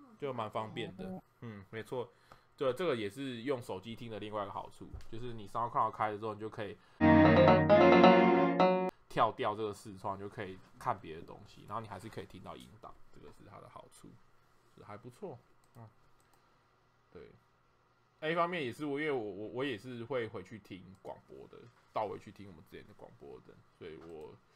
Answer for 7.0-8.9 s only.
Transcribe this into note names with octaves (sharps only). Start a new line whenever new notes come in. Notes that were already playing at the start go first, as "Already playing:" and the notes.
Already playing: F#2 D#3 A#3 D#4
F#3
F3
F#3
F3 G#3 A#3 C#4 F4
F#3
F#3
F#3
F#3